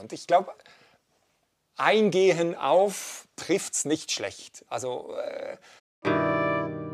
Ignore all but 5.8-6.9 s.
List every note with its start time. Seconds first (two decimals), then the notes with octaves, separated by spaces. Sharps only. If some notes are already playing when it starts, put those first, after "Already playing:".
6.05 G2 B2 D#3 E4 D5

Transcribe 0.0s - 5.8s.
Und ich glaube, Eingehen auf trifft es nicht schlecht. Also äh,